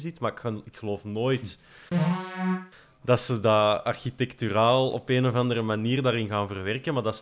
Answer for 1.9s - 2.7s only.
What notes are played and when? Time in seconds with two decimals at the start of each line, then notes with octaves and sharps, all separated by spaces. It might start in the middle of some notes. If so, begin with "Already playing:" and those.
1.91 F3
1.98 D#3
2.04 F3
2.10 F#3